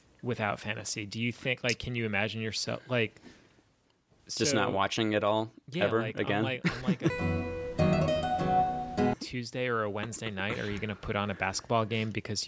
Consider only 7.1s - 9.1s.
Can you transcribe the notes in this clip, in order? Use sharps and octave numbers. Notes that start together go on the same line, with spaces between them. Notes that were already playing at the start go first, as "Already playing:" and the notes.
Already playing: B4
F#2 E3 B3
E2 D#3 F#3 A#3 D#5
E5
C#5
D#5
F#5
D#2 C#3 F#3 B3
B2 G#3 B3